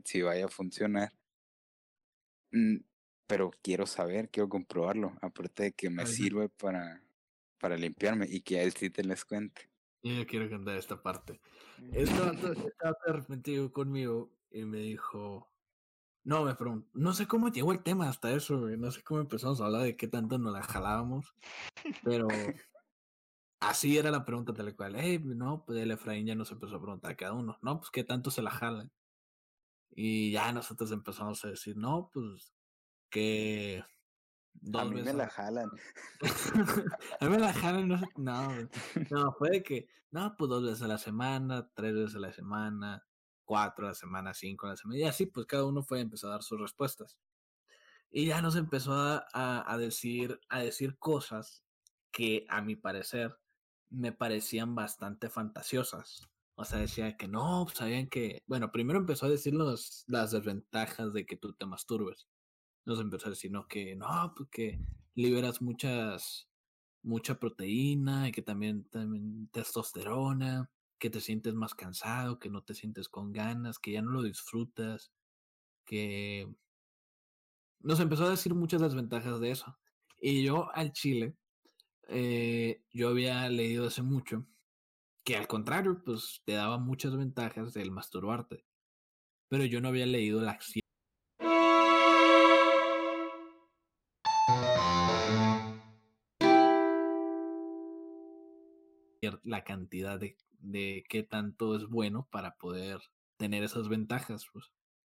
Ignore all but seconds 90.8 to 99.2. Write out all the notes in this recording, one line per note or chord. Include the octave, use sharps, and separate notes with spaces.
E4 C#5
A5
B2
D#5
F2 C6
A4 C#5
A2
E4 G4